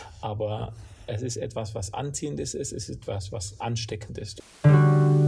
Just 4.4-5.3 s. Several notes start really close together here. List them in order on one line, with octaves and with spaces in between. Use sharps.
D3 G3 F#4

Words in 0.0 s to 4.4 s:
aber es ist etwas, was anziehend ist, es ist etwas, was ansteckend ist.